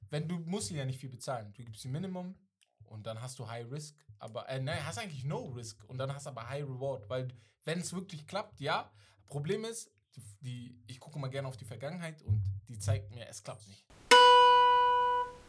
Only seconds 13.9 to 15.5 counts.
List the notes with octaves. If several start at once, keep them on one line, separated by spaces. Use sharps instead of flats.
B4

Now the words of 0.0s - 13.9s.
Wenn du musst ihn ja nicht viel bezahlen. Du gibst ihm Minimum und dann hast du High Risk, aber äh, nein, hast eigentlich No Risk und dann hast aber High Reward, weil wenn es wirklich klappt, ja. Problem ist, die, ich gucke mal gerne auf die Vergangenheit und die zeigt mir, es klappt nicht.